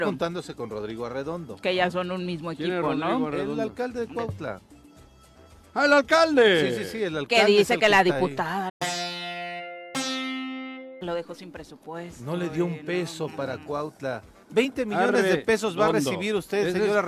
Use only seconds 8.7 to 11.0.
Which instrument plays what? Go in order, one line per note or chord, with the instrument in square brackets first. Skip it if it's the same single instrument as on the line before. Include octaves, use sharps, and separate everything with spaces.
[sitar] F3
C4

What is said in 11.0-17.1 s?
lo dejó sin presupuesto. No le dio un peso no, para. Cuautla. 20 millones de pesos va a dondo. recibir usted, señor